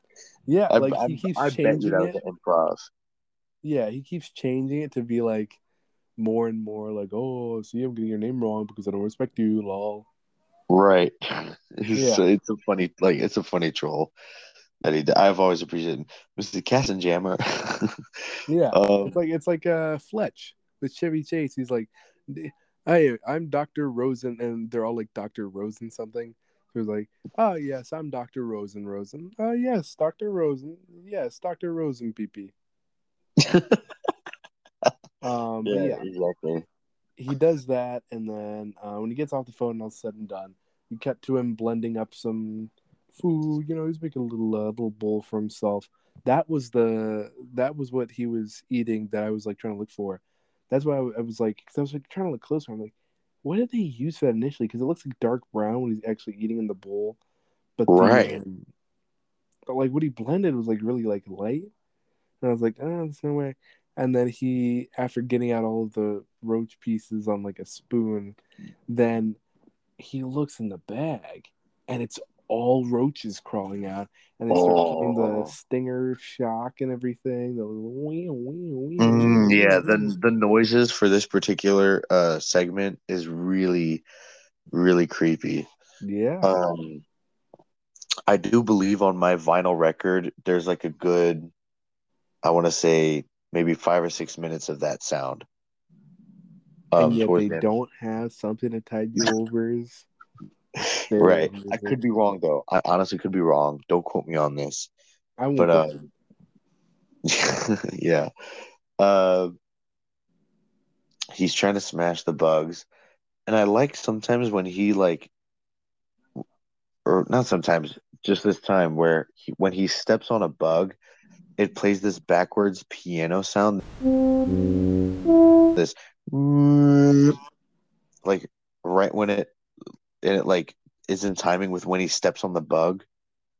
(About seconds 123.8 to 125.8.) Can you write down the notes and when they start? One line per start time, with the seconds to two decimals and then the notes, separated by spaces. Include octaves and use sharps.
124.03 C4
124.47 F#2
125.27 E4